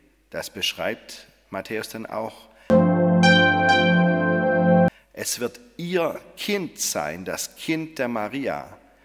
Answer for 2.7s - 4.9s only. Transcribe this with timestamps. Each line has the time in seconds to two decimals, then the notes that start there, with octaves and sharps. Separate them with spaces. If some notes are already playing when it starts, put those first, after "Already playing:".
Already playing: G2 F3 A3 C4 C5
3.23 G5
3.69 G5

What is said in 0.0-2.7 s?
das beschreibt Matthäus dann auch,